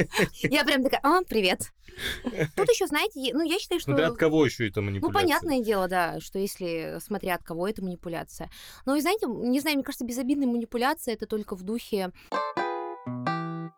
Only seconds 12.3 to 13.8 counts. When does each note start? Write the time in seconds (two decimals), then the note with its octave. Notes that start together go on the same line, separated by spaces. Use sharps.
12.32 A4 C5 D5
12.57 F4 G#4 B4 G5
13.06 B2
13.27 E3 G4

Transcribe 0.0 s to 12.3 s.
Я прям такая, а, привет. Тут еще, знаете, ну, я считаю, что... Ну, да от кого еще это Ну, манипуляция? понятное дело, да, что если, смотря от кого это манипуляция. Но, вы знаете, не знаю, мне кажется, безобидная манипуляция это только в духе